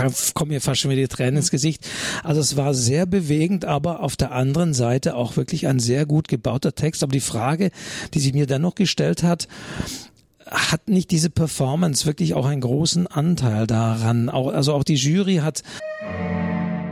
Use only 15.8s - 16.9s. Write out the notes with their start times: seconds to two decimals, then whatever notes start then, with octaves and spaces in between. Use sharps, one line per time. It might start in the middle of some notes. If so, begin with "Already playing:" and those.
Already playing: D#5
16.01 F#2 D3 F3 A3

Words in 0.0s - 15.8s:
kommen mir fast schon wieder die Tränen ins Gesicht. Also es war sehr bewegend, aber auf der anderen Seite auch wirklich ein sehr gut gebauter Text. Aber die Frage, die sich mir dann noch gestellt hat, hat nicht diese Performance wirklich auch einen großen Anteil daran? Auch, also auch die Jury hat